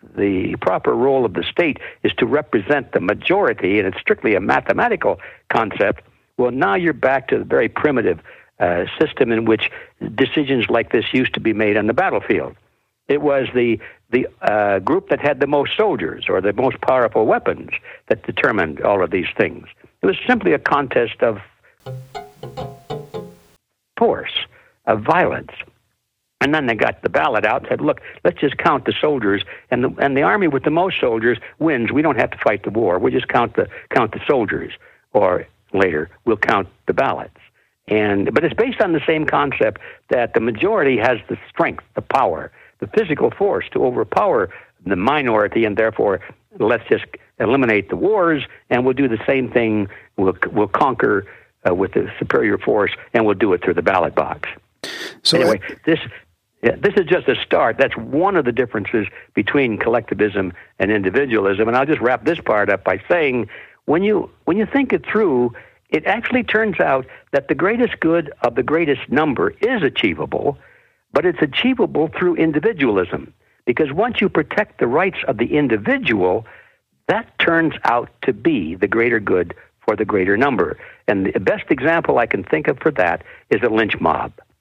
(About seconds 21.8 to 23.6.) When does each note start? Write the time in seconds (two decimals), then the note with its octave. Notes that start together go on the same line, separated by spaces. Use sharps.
21.86 C3
22.15 G#4 F5 F#5 C6
22.43 C#2
22.57 C#3 E3 B3 C4
22.90 D3 G#3 B3 E4
23.14 F2 G#3